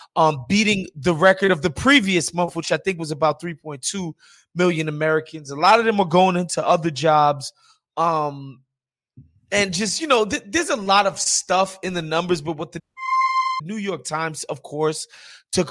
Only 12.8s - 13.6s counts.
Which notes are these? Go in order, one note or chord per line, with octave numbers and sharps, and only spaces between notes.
C6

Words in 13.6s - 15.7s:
New York Times, of course, took